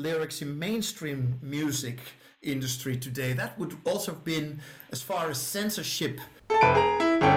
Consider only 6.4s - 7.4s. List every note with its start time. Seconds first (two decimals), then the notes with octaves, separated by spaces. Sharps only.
6.50 A4 A5
6.61 F1 B4 D7
6.75 G#4 A#5
7.00 E4
7.21 G1 C#4 A4 G5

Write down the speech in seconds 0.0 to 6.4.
lyrics in mainstream music industry today. That would also have been, as far as censorship